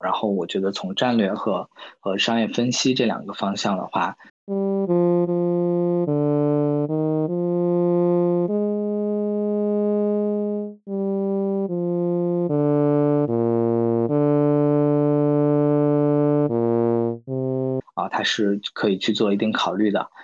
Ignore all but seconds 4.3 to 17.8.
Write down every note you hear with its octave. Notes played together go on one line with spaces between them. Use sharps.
G3
F3
F3
D3
D#3
F3
G#3
G3
F3
D3
A#2
D3
A#2
C3